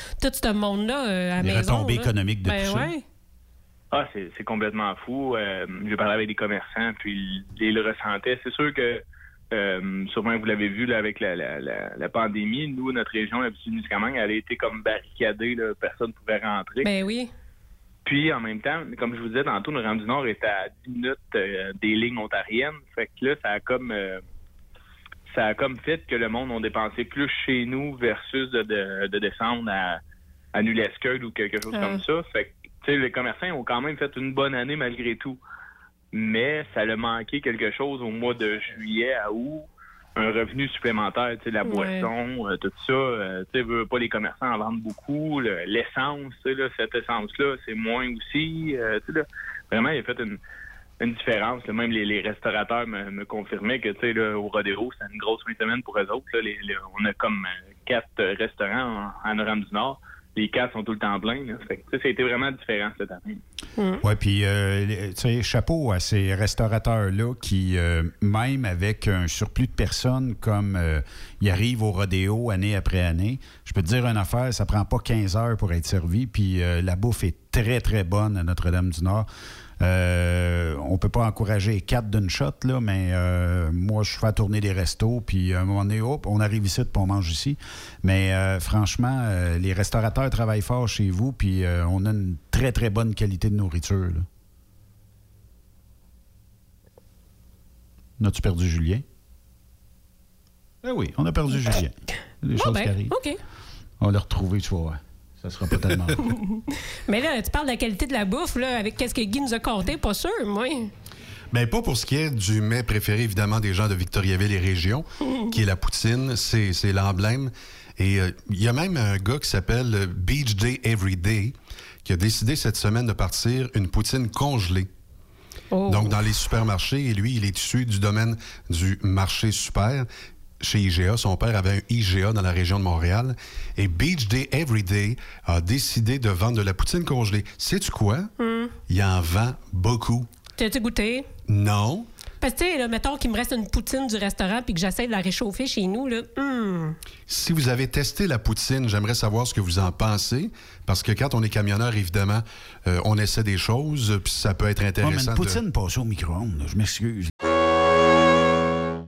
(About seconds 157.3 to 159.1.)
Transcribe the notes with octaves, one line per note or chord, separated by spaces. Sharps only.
E2 C#5